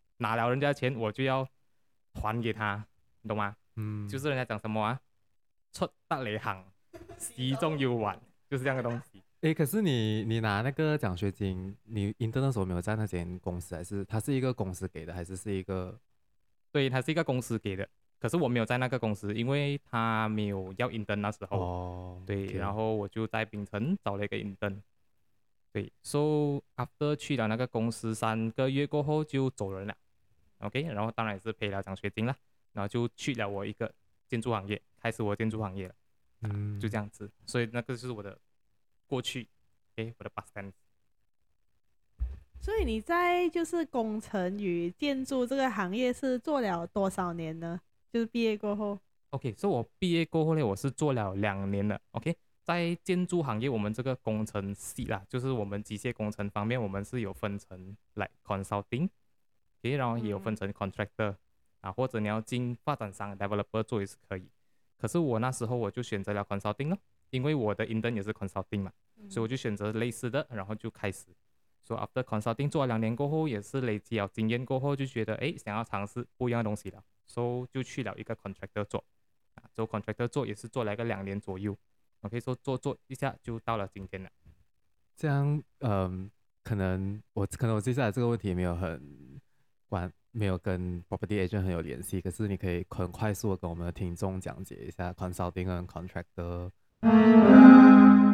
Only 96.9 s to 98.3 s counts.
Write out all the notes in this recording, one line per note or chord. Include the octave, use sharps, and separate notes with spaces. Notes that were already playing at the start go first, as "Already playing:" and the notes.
A3 A#3
G#3 C4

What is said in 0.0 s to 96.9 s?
拿了人家的钱，我就要还给他，你懂吗？嗯，就是人家讲什么啊？出得嚟行，始终要还，就是这样的东西。诶，可是你你拿那个奖学金，你 intern 的时候没有在那间公司，还是它是一个公司给的，还是是一个？对，它是一个公司给的，可是我没有在那个公司，因为他没有要 intern 那时候。哦。对，okay. 然后我就在槟城找了一个 intern。对，so after 去了那个公司三个月过后就走人了。OK，然后当然也是赔了奖学金了，然后就去了我一个建筑行业。开始我建筑行业了，嗯，就这样子，所以那个就是我的过去，诶，我的 past。所以你在就是工程与建筑这个行业是做了多少年呢？就是毕业过后。OK，所以我毕业过后呢，我是做了两年了。OK，在建筑行业，我们这个工程系啦，就是我们机械工程方面，我们是有分成来 consulting，诶，然后也有分成 contractor、嗯、啊，或者你要进发展商 developer 做也是可以。可是我那时候我就选择了 consulting 了，因为我的 intern 也是 consulting 嘛，嗯、所以我就选择类似的，然后就开始。所以 after consulting 做了两年过后，也是累积了经验过后，就觉得哎，想要尝试不一样的东西了，所以就去了一个 contractor 做，啊，做 contractor 做也是做了一个两年左右，OK，说做做一下就到了今天了。这样，嗯，可能我可能我接下来这个问题没有很关。没有跟 property agent 很有联系，可是你可以很快速的跟我们的听众讲解一下 consulting 跟 contractor，